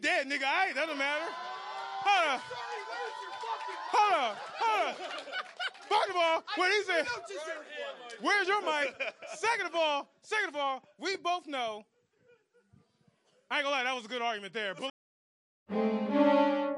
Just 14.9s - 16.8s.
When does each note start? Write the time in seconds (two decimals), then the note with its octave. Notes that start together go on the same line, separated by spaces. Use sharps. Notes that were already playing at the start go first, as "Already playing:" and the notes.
15.69 G#3 A3 C4
16.10 C#4 D4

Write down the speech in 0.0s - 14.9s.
dead, nigga. I ain't. That don't matter. Hold up. Hold up. Hold up. First of all, when he said, "Where's your mic?" Second of all, second of all, we both know. I ain't gonna lie, that was a good argument there, but